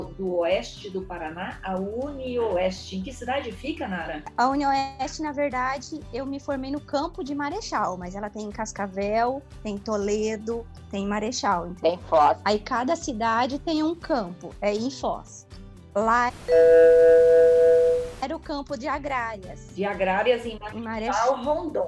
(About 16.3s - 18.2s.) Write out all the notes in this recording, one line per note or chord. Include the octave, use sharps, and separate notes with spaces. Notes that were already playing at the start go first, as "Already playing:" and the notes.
B4 E5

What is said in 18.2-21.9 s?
era o campo de agrárias. De agrárias em Marechal, em Marechal Rondon.